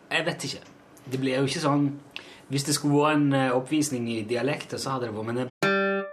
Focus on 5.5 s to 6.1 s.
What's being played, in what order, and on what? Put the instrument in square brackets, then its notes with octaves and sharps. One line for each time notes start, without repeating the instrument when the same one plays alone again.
[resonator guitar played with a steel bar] G3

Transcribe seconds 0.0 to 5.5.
Jeg vet ikke. Det blir jo ikke sånn Hvis det skulle vært en eh, oppvisning i dialekter, så hadde det vært Men jeg